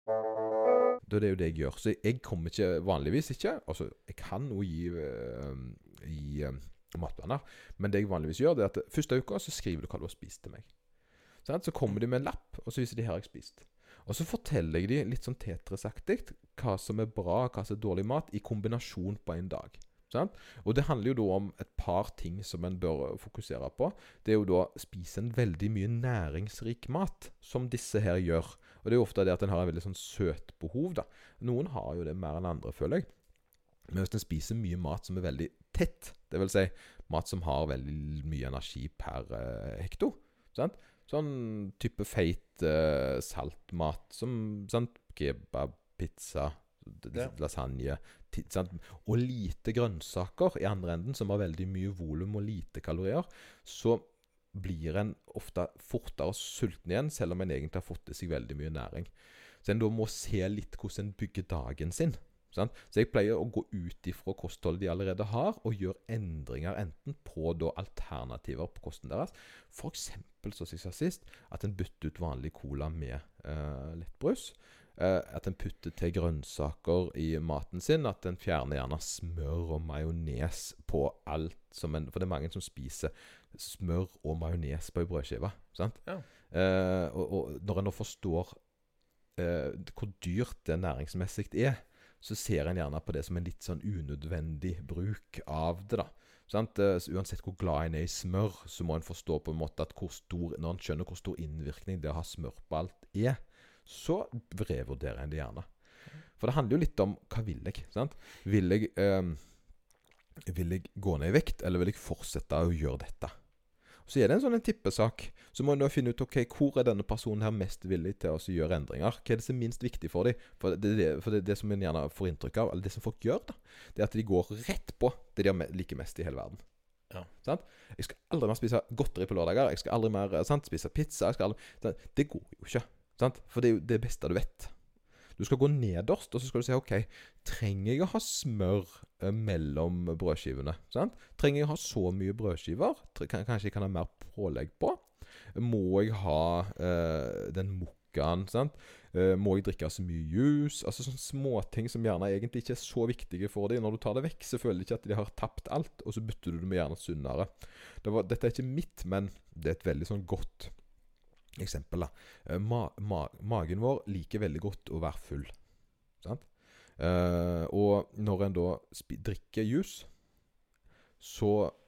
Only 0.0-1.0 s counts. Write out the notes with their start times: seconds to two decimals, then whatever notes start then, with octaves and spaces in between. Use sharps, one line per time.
0.08 A2
0.22 A2
0.36 A2
0.51 A2
0.65 B3
0.79 A2